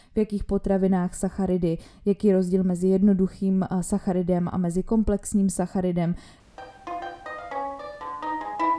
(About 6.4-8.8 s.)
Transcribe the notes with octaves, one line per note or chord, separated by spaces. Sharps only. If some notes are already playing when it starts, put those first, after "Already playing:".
G5
F4
G5
D#5
F5
C#4
D5
D3
D#4
G#3
E4